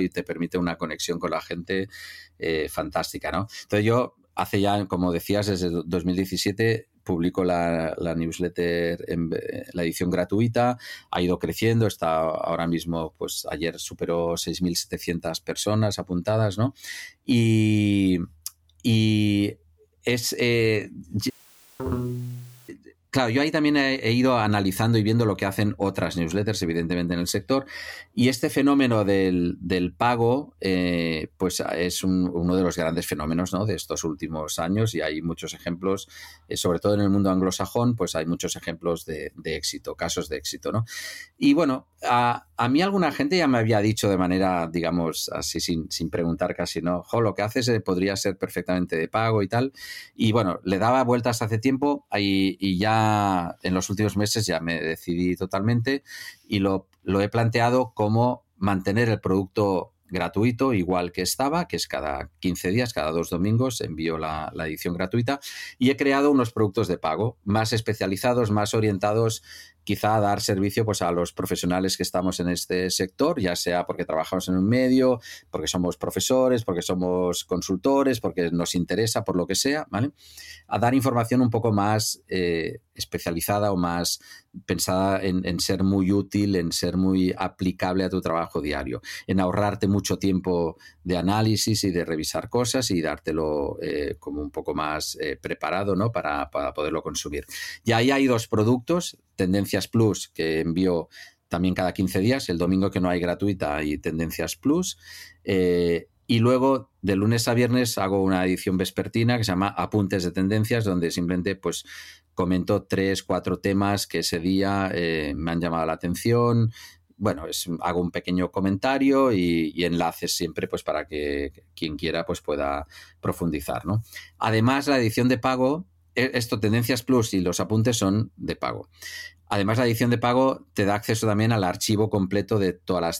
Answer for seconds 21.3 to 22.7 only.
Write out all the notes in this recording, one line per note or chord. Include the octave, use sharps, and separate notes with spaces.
C3
F2
B2